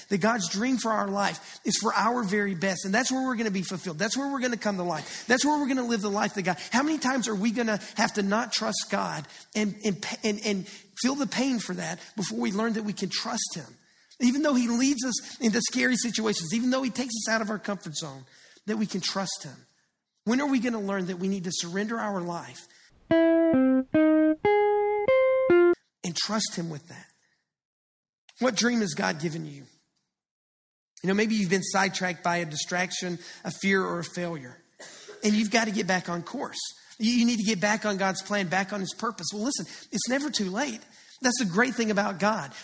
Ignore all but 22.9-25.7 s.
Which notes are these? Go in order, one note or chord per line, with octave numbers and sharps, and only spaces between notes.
E4
C4
D#4
G#4
C5
F4